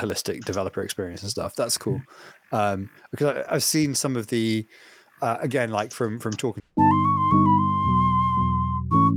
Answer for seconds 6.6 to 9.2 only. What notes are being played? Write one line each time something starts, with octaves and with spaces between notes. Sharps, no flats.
G2 D3 G3 B3 D#4 A5
C6
C#6
C6
G2 D3 G3 B3 D#4 C#6
B5
C6
E2 B2 F#3
E2 B2 F#3
G#2 E3 A3 C#4 C#6